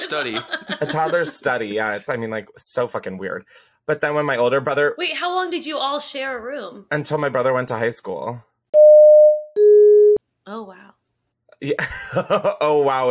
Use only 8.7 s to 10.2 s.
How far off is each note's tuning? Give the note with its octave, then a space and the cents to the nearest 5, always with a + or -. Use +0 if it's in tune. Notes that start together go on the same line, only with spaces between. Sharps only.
D#5 -45
G#4 +10